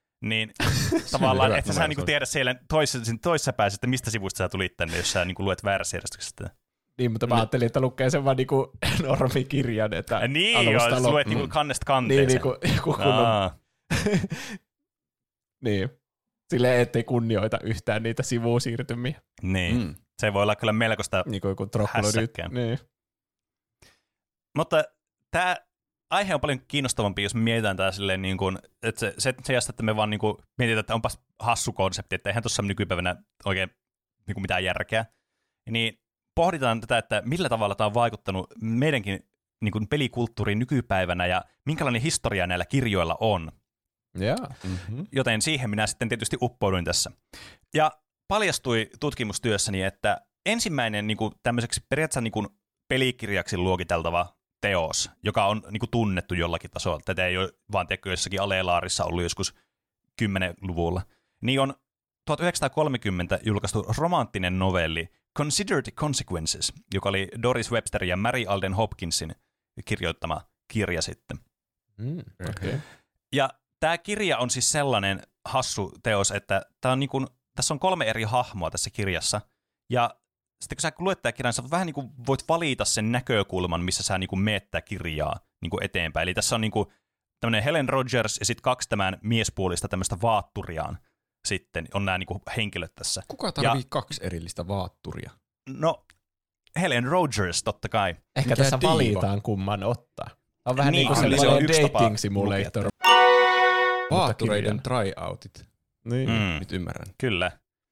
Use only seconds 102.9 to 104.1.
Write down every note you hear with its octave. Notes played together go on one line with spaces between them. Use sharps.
F#4 B4 F#5 A#5 D6 F#7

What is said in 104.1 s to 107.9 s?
Vaattureiden tryoutit. Niin. Mm. Nyt ymmärrän. Kyllä.